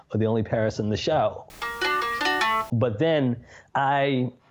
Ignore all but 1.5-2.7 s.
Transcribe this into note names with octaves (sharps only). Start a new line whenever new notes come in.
A#3
D4 F#4
A#3
D4 F#4
A3